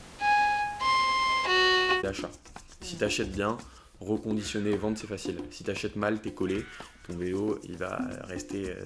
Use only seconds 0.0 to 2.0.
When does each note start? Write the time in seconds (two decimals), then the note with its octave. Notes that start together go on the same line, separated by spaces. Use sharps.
0.21 G#5
0.82 C6
1.47 F#4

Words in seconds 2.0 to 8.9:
l'achat. Si tu bien, reconditionner, vendre, c'est facile. Si tu mal, t'es collé. Ton vélo, il va rester